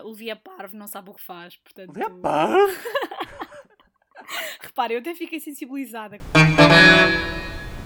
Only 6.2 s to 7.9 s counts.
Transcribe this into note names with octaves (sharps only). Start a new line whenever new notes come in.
D#3
D3 E3
E3 F#3